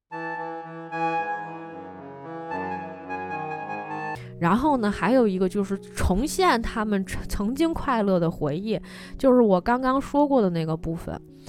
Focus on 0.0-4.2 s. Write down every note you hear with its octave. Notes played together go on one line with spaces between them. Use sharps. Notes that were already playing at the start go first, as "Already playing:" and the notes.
E3 A5
E3
E3
E3 G#5
G#2
E3
F#2
C#3
E3
F#2 A5
G#5
E3
F#2
G#5
D#3 G#5
G#5
G#2
G#5
D#3
A5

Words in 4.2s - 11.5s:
然后呢，还有一个就是重现他们曾经快乐的回忆，就是我刚刚说过的那个部分。